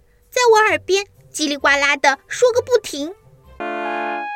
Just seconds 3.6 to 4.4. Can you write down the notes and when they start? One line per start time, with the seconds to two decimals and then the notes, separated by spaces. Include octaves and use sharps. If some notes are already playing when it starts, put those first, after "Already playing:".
Already playing: A3 D4 F4
3.85 G#5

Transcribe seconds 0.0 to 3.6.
在我耳边叽里呱啦的说个不停。